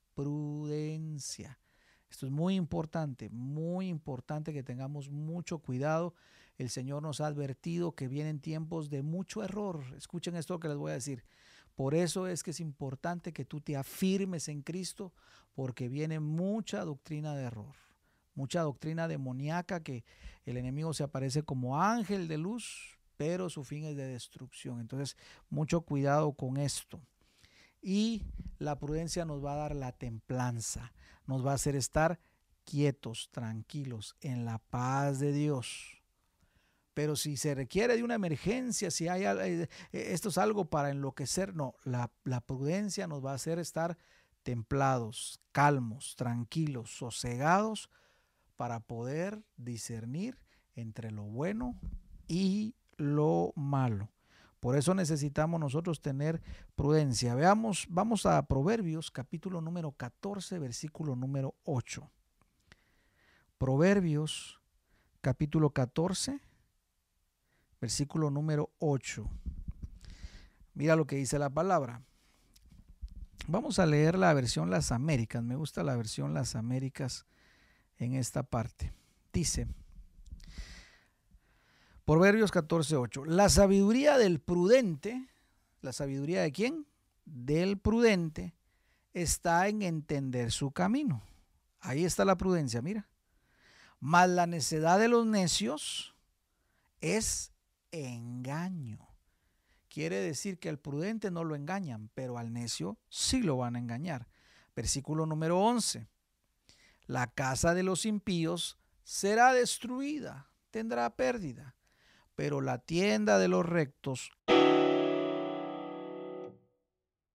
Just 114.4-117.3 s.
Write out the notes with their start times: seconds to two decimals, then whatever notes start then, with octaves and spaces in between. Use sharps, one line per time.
114.48 D#3 E3 F#3 D4 E4